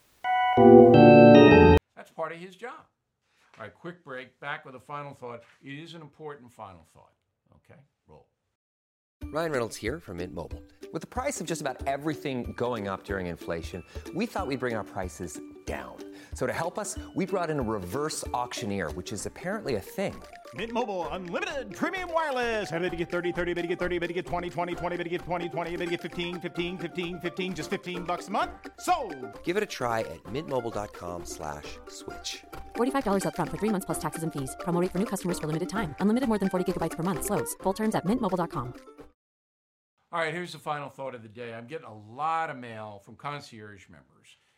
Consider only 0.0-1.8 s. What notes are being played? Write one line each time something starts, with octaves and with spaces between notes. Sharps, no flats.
F#5 B5
A#2 B3 F4 G4
A#2 D3 D4 F#4 E6 G6
F#3 A3 G#4 A#5 D#6 A#6
E2 A4 G#5 G6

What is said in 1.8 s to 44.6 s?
That's part of his job. All right, quick break. Back with a final thought. It is an important final thought. Okay, roll. Ryan Reynolds here from Mint Mobile. With the price of just about everything going up during inflation, we thought we'd bring our prices down. So to help us, we brought in a reverse auctioneer, which is apparently a thing. Mint Mobile unlimited premium wireless. Ready to get 30, 30, bit to get 30, bit to get 20, 20, 20, bit to get 20, 20, bit to get 15, 15, 15, 15 just 15 bucks a month. So, Give it a try at mintmobile.com/switch. slash $45 up front for 3 months plus taxes and fees. Promo rate for new customers for limited time. Unlimited more than 40 gigabytes per month slows. Full terms at mintmobile.com. All right, here's the final thought of the day. I'm getting a lot of mail from concierge members